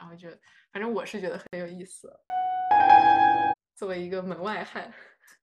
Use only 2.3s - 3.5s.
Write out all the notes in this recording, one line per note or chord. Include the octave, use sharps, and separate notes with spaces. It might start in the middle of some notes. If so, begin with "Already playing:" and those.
Already playing: F#5
G#5
G5
G#5